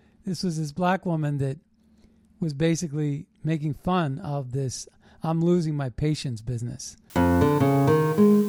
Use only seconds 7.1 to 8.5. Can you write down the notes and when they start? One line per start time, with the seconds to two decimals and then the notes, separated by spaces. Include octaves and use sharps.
7.16 F2
7.41 D3
7.60 C#3
7.87 D#3
8.18 G#3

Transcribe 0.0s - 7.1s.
This was this black woman that was basically making fun of this I'm losing my patience business.